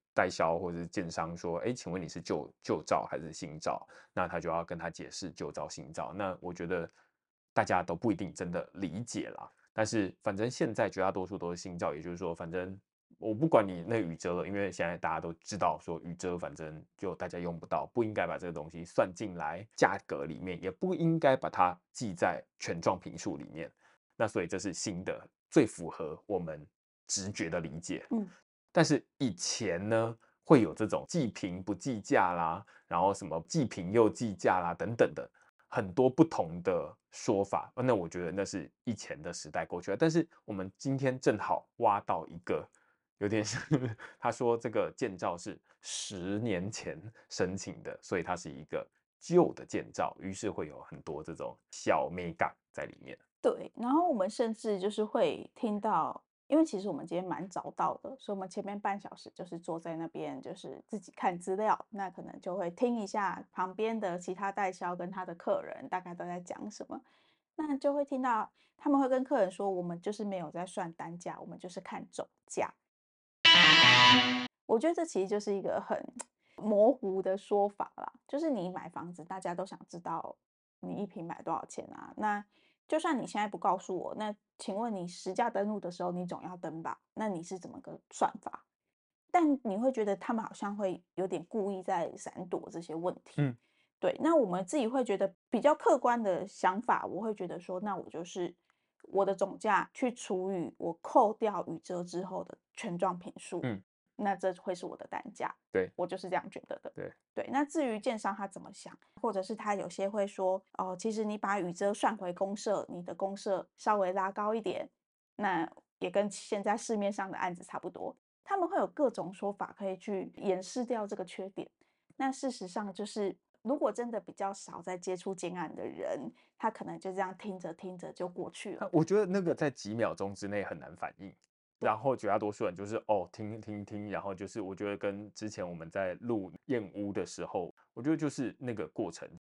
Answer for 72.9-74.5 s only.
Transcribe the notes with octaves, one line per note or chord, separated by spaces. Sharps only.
E4
F3
D#3
E4
B2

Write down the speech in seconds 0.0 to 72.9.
代销或者是建商说：“哎，请问你是旧旧造还是新造？”那他就要跟他解释旧造、新造。那我觉得大家都不一定真的理解啦。但是反正现在绝大多数都是新造，也就是说，反正我不管你那雨遮了，因为现在大家都知道说雨遮，反正就大家用不到，不应该把这个东西算进来价格里面，也不应该把它记在权状评述里面。那所以这是新的，最符合我们直觉的理解。嗯。但是以前呢，会有这种计评不计价啦，然后什么计评又计价啦等等的很多不同的说法。那我觉得那是以前的时代过去了。但是我们今天正好挖到一个有点像，他说这个建造是十年前申请的，所以它是一个旧的建造，于是会有很多这种小美感在里面。对，然后我们甚至就是会听到。因为其实我们今天蛮早到的，所以我们前面半小时就是坐在那边，就是自己看资料，那可能就会听一下旁边的其他代销跟他的客人大概都在讲什么，那就会听到他们会跟客人说，我们就是没有在算单价，我们就是看总价。